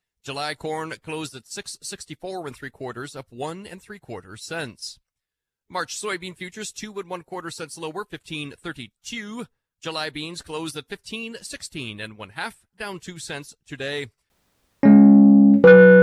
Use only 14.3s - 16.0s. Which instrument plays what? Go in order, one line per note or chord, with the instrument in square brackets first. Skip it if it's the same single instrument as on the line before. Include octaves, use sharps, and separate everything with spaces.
[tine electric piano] G#3 C#4
[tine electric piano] F#3 [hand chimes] B4 F#6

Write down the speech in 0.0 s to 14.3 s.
July corn closed at 664 and three quarters, up one and three quarters cents. March soybean futures two and one quarter cents lower, 1532. July beans closed at 1516 and one half, down two cents today.